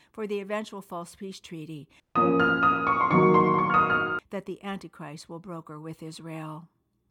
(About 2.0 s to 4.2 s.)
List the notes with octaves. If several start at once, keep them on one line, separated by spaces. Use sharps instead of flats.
F3 A#3 C#4 D#6
F6
D#6
C#6
C6
D#3 F#3 A#3 C#6
C6
C6
C#6
F6
D#6
F6